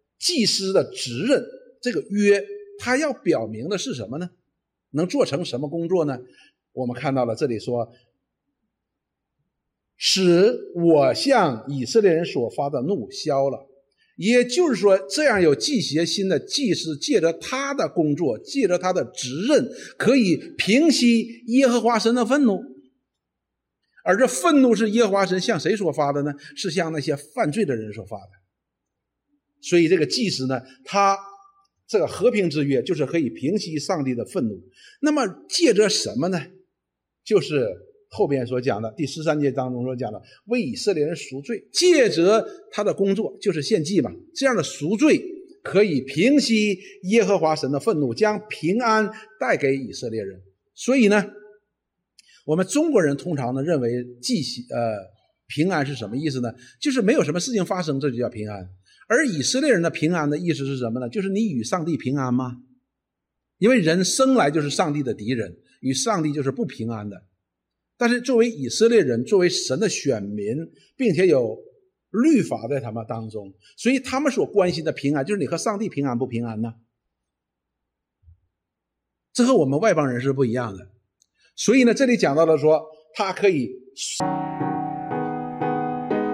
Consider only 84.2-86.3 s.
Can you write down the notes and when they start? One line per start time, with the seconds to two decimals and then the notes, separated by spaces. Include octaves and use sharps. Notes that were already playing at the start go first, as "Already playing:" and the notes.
Already playing: D#3 F#3 C#4 F#4
84.60 D#3 F#3 C#4 F#4
85.11 D#3 B3 G#4
85.60 D#3 B3 G#4
86.10 G#3 B3 D#4